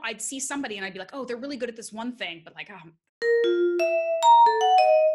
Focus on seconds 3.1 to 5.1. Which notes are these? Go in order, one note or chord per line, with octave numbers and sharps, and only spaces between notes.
A#4
F4
E5
A#5
A4
F#5
D#5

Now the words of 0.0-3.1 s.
I'd see somebody and i'd be like oh they're really good at this one thing but like oh,